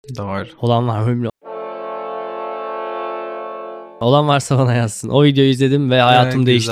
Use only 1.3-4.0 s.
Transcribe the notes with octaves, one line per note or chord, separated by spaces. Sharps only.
F3 A3 C#4 F4 A4 D5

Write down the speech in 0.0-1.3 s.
Doğru. Olan var mı.